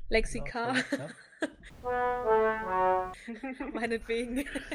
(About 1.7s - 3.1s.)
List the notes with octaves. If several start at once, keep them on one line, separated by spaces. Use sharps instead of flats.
B3
A3
F#3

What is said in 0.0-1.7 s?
Lexika, Ja,